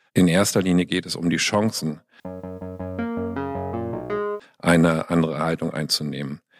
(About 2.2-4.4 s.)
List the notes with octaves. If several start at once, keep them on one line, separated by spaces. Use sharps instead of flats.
F#2
F#2
F#2
F#2
A#3
F#2
C#3
F#2
A#2
B1
G#3